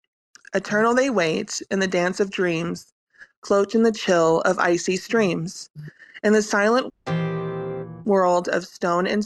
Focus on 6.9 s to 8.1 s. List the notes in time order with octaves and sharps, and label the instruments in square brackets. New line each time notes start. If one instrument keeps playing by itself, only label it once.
[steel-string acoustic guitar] D#2 A#2 E3 [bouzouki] D#3 C4 G4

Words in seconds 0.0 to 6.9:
Eternal they wait in the dance of dreams, Cloaked in the chill of icy streams. In the silent